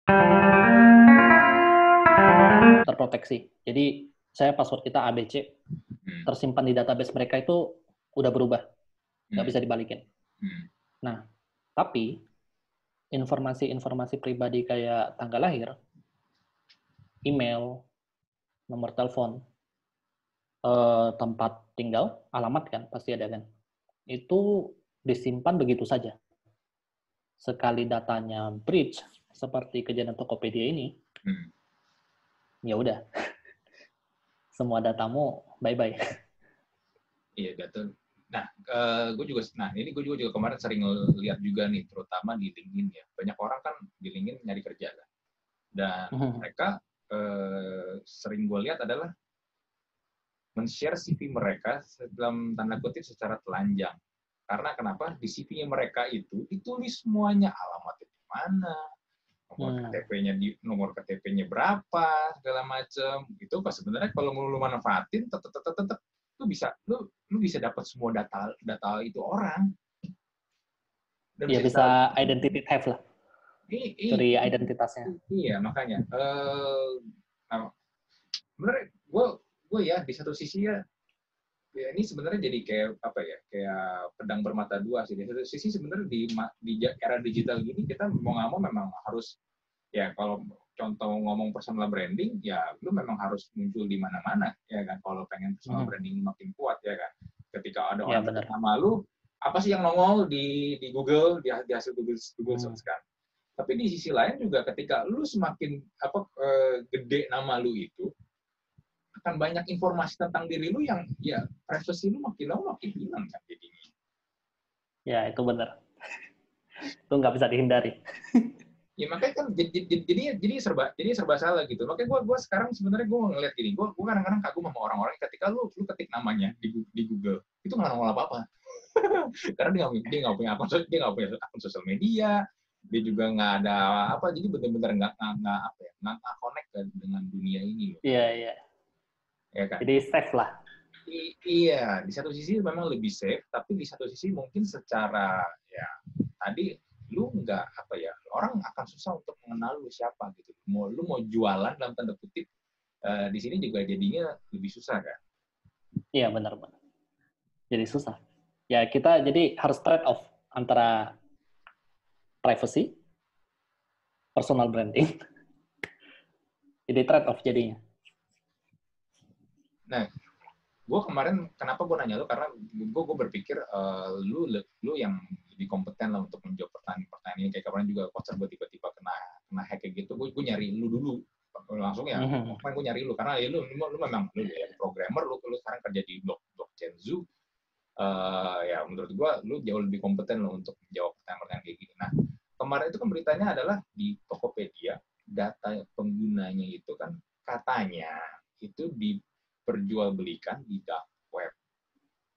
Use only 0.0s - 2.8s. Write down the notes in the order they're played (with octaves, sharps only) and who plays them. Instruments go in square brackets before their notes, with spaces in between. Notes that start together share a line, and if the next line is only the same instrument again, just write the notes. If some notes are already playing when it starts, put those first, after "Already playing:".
[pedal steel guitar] G3
F3
G3
G3
G3
A#3
C#4
F4
E4
F4
E4
G3
F3
G3
G#3
A#3